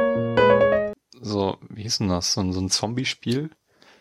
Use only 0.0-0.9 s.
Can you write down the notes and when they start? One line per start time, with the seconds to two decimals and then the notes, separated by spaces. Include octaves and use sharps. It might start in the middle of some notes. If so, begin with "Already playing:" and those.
Already playing: A#3 C#5
0.15 A#2
0.37 G#3 B4
0.50 C#5
0.61 G#3 C#5
0.72 D#5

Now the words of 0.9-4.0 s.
so, wie hieß denn das, so, ein- so ein Zombie-Spiel,